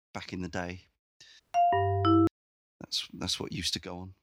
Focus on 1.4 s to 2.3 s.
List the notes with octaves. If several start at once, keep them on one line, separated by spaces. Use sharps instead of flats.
F5
G2
E4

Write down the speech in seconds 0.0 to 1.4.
back in the day,